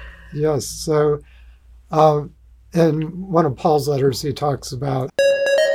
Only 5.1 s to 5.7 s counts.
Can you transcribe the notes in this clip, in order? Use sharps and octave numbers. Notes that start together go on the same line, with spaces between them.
C#5
C#5
D#5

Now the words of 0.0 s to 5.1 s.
Yes. So, uh, in one of Paul's letters, he talks about